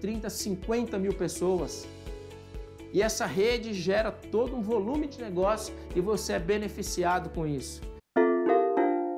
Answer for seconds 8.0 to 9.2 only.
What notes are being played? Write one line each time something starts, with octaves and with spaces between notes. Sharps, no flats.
C4 F4 A4 E5
E4 G4 A#4 F5
D4 F4 C5 F5 A5